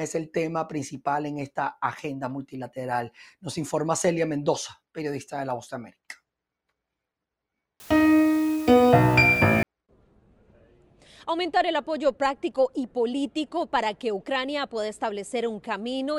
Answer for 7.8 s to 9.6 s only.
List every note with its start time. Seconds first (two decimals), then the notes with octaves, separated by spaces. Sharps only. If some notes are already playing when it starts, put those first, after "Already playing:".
7.90 D#4
8.68 B3
8.93 B1
9.17 D7
9.42 A1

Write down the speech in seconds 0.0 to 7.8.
es el tema principal en esta agenda multilateral. Nos informa Celia Mendoza, periodista de La Voz de América.